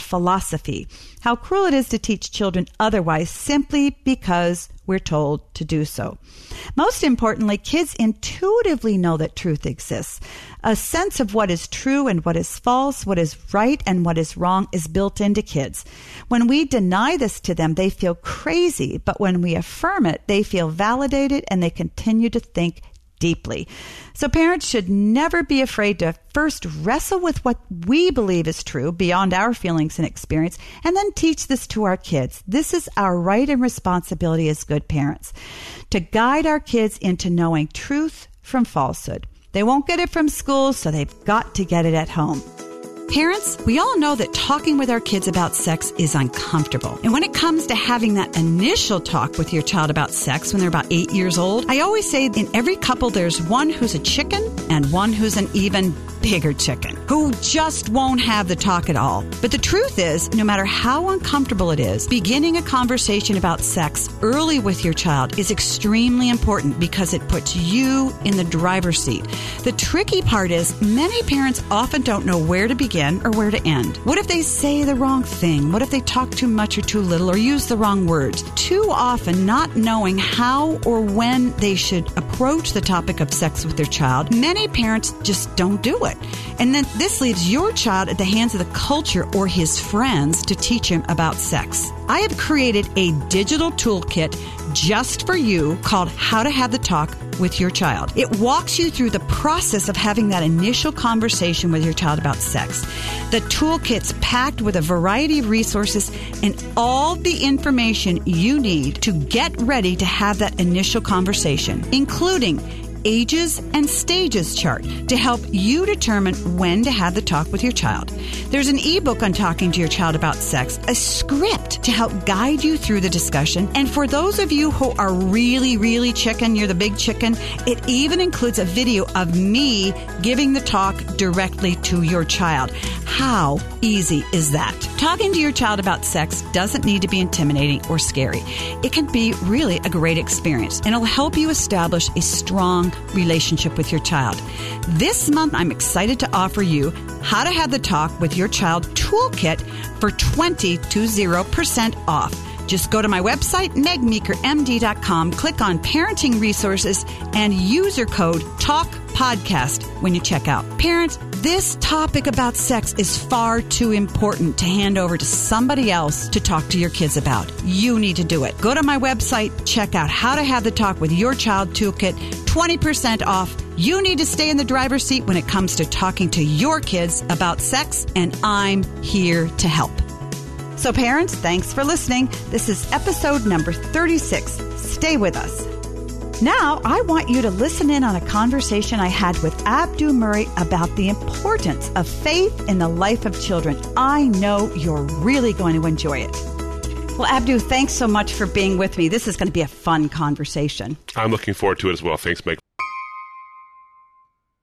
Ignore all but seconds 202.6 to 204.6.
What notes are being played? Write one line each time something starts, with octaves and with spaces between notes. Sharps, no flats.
C6 D#6 C#7 D7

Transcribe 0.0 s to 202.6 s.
philosophy. How cruel it is to teach children otherwise simply because we're told to do so. Most importantly, kids intuitively know that truth exists. A sense of what is true and what is false, what is right and what is wrong is built into kids. When we deny this to them, they feel crazy, but when we affirm it, they feel validated and they continue to think deeply. So parents should never be afraid to first wrestle with what we believe is true beyond our feelings and experience and then teach this to our kids. This is our right and responsibility as good parents to guide our kids into knowing truth from falsehood. They won't get it from school, so they've got to get it at home. Parents, we all know that talking with our kids about sex is uncomfortable. And when it comes to having that initial talk with your child about sex when they're about eight years old, I always say in every couple there's one who's a chicken and one who's an even bigger chicken who just won't have the talk at all. But the truth is, no matter how uncomfortable it is, beginning a conversation about sex early with your child is extremely important because it puts you in the driver's seat. The tricky part is many parents often don't know where to begin or where to end. What if they say the wrong thing? What if they talk too much or too little or use the wrong words? Too often, not knowing how or when they should approach the topic of sex with their child, many parents just don't do it. And then this leaves your child at the hands of the culture or his friends to teach him about sex. I have created a digital toolkit just for you called How to Have the Talk with Your Child. It walks you through the process of having that initial conversation with your child about sex. The toolkit's packed with a variety of resources and all the information you need to get ready to have that initial conversation, including ages and stages chart to help you determine when to have the talk with your child. There's an ebook on talking to your child about sex, a script to help guide you through the discussion. And for those of you who are really, really chicken, you're the big chicken, it even includes a video of me giving the talk directly to your child. How easy is that? Talking to your child about sex doesn't need to be intimidating or scary. It can be really a great experience and it'll help you establish a strong relationship with your child. This month, I'm excited to offer you How to Have the Talk with Your Child Toolkit for 20 to 0% off. Just go to my website, megmeekermd.com, click on parenting resources, and user code TALK podcast when you check out. Parents, this topic about sex is far too important to hand over to somebody else to talk to your kids about. You need to do it. Go to my website, check out how to have the talk with your child toolkit, 20% off. You need to stay in the driver's seat when it comes to talking to your kids about sex, and I'm here to help. So, parents, thanks for listening. This is episode number 36. Stay with us. Now, I want you to listen in on a conversation I had with Abdu Murray about the importance of faith in the life of children. I know you're really going to enjoy it. Well, Abdu, thanks so much for being with me. This is going to be a fun conversation. I'm looking forward to it as well. Thanks, Mike,